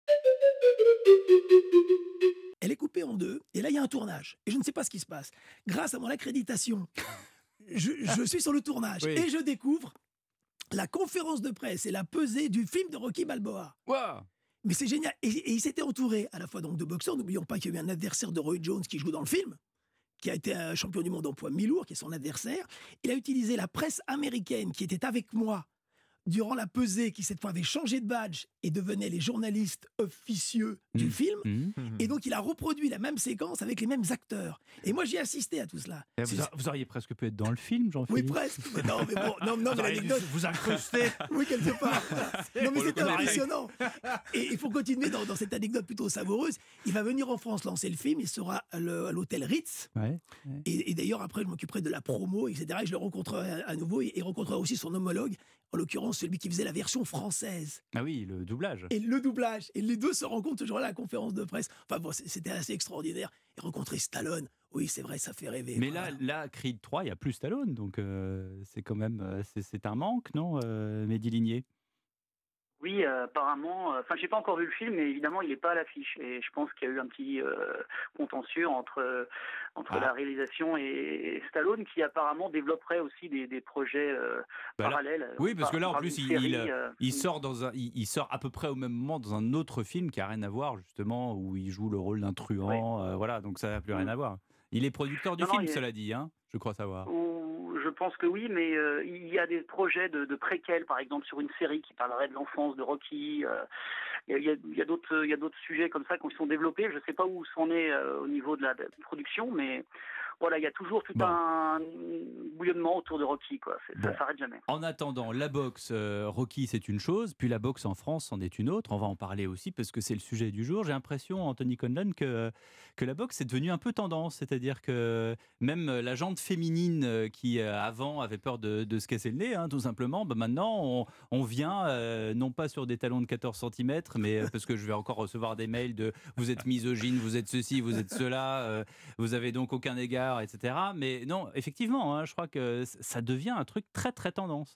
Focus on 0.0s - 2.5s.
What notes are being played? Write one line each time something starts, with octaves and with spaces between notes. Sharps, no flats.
D5
C5
C#5
B4
A4
A#4
G4
F#4
F#4
F4
F#4
F#4